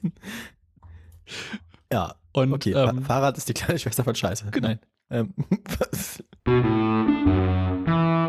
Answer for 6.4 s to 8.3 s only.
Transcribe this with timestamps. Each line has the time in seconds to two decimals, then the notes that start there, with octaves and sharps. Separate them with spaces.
6.47 B2
6.63 A2
7.08 D4
7.26 F#2
7.87 E3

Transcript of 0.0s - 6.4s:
ja, Und okay. ähm, Fa- Fahrrad ist die kleine Schwester von Scheiße. Genau. Nein. Ähm,